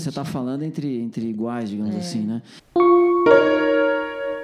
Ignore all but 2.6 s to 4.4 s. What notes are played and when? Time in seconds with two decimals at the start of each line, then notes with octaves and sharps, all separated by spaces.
2.76 F4 C#6
3.26 D#4 A#4 C#5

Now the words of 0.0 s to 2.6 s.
Você está falando entre, entre iguais, digamos é. assim, né?